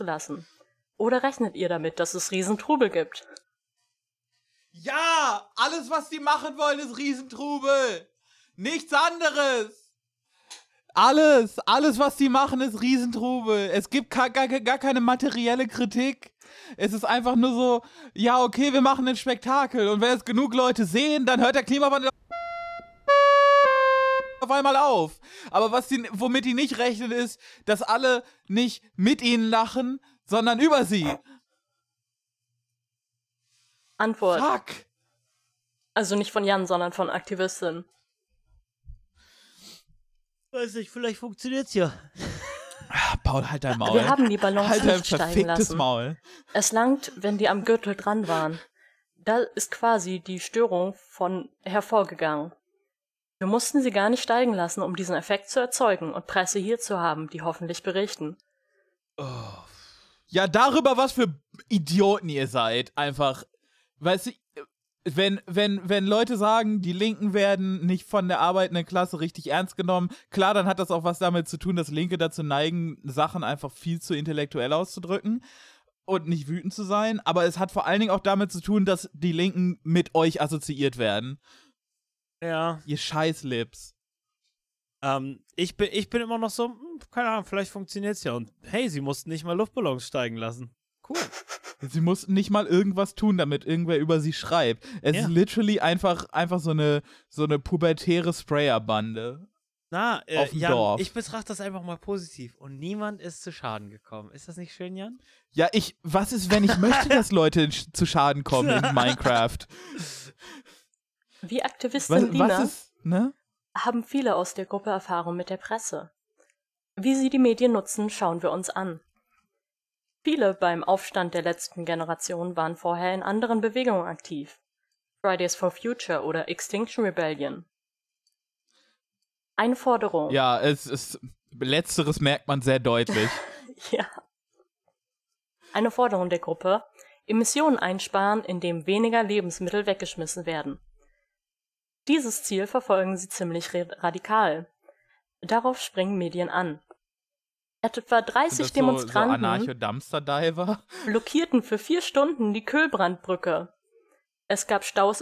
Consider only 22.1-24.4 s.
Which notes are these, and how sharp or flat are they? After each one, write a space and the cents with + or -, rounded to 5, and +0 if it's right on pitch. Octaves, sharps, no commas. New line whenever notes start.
F5 -35
C#5 +40
C5 +20